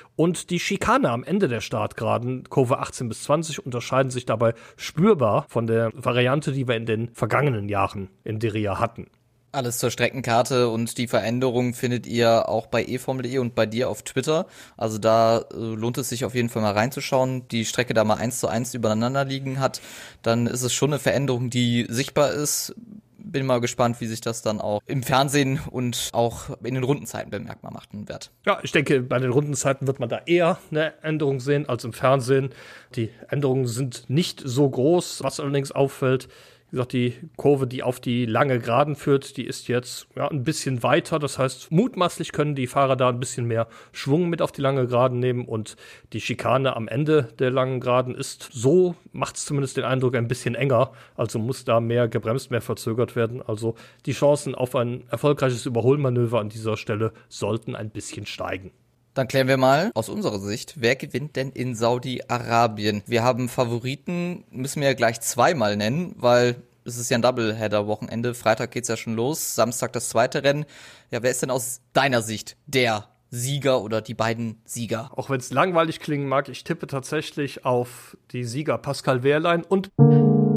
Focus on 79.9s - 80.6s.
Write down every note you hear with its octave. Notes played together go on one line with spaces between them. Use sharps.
D3 A#3
G#3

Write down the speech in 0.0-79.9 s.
Und die Schikane am Ende der Startgraden, Kurve 18 bis 20, unterscheiden sich dabei spürbar von der Variante, die wir in den vergangenen Jahren in Diria hatten. Alles zur Streckenkarte und die Veränderungen findet ihr auch bei eformel.de und bei dir auf Twitter. Also da äh, lohnt es sich auf jeden Fall mal reinzuschauen. Die Strecke da mal eins zu eins übereinander liegen hat, dann ist es schon eine Veränderung, die sichtbar ist. Bin mal gespannt, wie sich das dann auch im Fernsehen und auch in den Rundenzeiten bemerkbar machen wird. Ja, ich denke, bei den Rundenzeiten wird man da eher eine Änderung sehen als im Fernsehen. Die Änderungen sind nicht so groß. Was allerdings auffällt, wie gesagt, die Kurve, die auf die lange Geraden führt, die ist jetzt ja, ein bisschen weiter. Das heißt, mutmaßlich können die Fahrer da ein bisschen mehr Schwung mit auf die lange Geraden nehmen und die Schikane am Ende der langen Geraden ist so, macht es zumindest den Eindruck, ein bisschen enger. Also muss da mehr gebremst, mehr verzögert werden. Also die Chancen auf ein erfolgreiches Überholmanöver an dieser Stelle sollten ein bisschen steigen. Dann klären wir mal aus unserer Sicht, wer gewinnt denn in Saudi-Arabien? Wir haben Favoriten, müssen wir ja gleich zweimal nennen, weil es ist ja ein Doubleheader-Wochenende. Freitag geht's ja schon los, Samstag das zweite Rennen. Ja, wer ist denn aus deiner Sicht der Sieger oder die beiden Sieger. Auch wenn es langweilig klingen mag, ich tippe tatsächlich auf die Sieger Pascal Wehrlein und